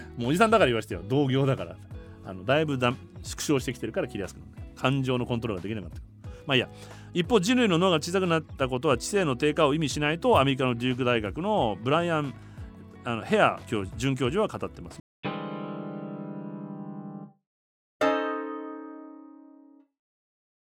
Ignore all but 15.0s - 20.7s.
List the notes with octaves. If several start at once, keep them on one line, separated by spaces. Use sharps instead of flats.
D3 E3 G3 G#3 C4
C#4 D#4 A4 C5 D#5